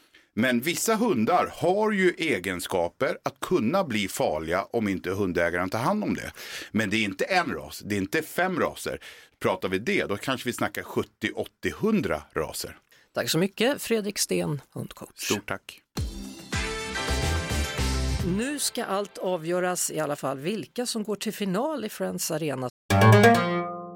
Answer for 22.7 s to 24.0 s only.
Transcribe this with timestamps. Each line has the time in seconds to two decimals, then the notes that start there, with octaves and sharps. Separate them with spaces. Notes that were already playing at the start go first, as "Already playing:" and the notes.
22.90 G2
23.01 A2
23.12 G#3
23.23 A#3
23.35 F3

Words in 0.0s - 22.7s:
Men vissa hundar har ju egenskaper att kunna bli farliga om inte hundägaren tar hand om det. Men det är inte en ras, det är inte fem raser. Pratar vi det, då kanske vi snackar 70, 80, 100 raser. Tack så mycket Fredrik Sten, hundcoach. Stort tack. Nu ska allt avgöras i alla fall vilka som går till final i Friends Arena